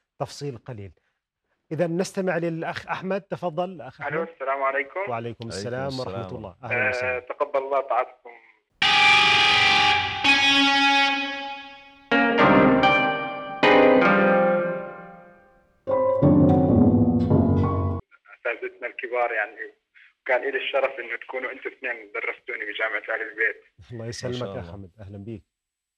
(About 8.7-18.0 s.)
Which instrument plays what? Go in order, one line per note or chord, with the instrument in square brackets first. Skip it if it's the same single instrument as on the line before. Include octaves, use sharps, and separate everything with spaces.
[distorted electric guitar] G4 G#4
C#4 G#5
[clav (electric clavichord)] A#3 C#4
C#2 C3 D#3 G3 D4 A#4
D5 G5
C4 D4 D#4 G4 G#4 B4
F3 G3
[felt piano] C5 C#5 B5
F#1 D#3 F#3 C4 D4 C#5
F#5
A#1 E2 G#2
F#1
C#6